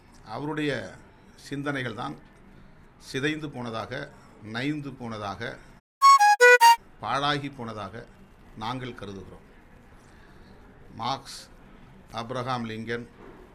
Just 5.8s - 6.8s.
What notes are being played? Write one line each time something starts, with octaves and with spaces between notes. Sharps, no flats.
C#6
G#5
B4
A#5